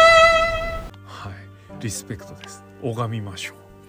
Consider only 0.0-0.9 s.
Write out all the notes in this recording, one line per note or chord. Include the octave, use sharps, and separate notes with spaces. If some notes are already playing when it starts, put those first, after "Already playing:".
Already playing: E5